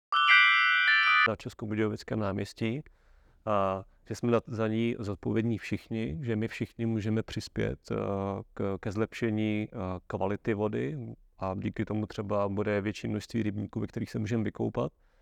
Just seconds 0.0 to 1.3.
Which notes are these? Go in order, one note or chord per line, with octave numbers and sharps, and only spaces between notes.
D6 E6 F#6 G7
F#6 G6 B6 C7 D7 F#7
G6
A6
D#6 D7